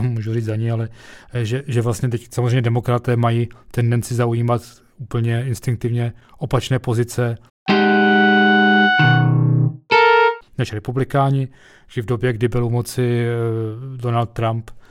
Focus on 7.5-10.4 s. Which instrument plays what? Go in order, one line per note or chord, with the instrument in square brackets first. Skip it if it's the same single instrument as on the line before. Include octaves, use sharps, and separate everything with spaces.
[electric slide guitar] G#3 D#4 G4 [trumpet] F#5
[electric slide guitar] B2 D#3
[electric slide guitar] A4 [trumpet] A#4